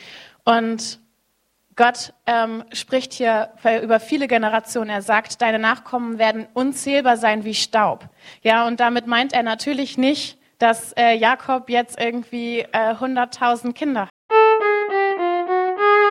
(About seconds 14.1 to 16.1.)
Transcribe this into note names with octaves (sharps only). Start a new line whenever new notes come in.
A4
G#4
G4
F4
F#4
G#4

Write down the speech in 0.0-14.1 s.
Und Gott ähm, spricht hier über viele Generationen. Er sagt, deine Nachkommen werden unzählbar sein wie Staub. Ja, und damit meint er natürlich nicht dass äh, Jakob jetzt irgendwie äh, 100.000 Kinder